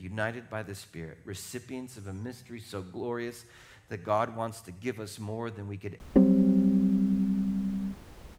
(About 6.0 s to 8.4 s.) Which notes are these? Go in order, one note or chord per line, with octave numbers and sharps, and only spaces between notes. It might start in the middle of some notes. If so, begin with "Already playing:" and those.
F#3 G3 C4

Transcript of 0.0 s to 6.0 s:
united by the Spirit, recipients of a mystery so glorious that God wants to give us more than we could